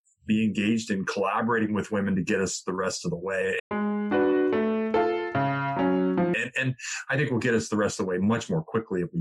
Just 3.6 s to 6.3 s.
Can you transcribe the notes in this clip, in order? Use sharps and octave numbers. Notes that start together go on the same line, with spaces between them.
G#3
D4 F#4 B4
A3
F4 A4
C#3
F#3 C#4
F3